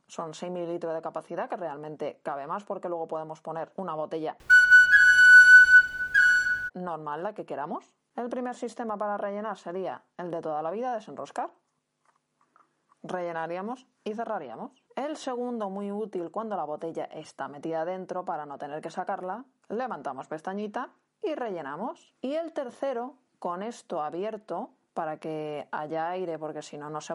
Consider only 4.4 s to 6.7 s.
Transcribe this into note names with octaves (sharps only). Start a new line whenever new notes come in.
F#6
F#6
G#6
F#6
G#6
F#6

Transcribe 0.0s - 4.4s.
Son 6 mililitros de capacidad, que realmente cabe más porque luego podemos poner una botella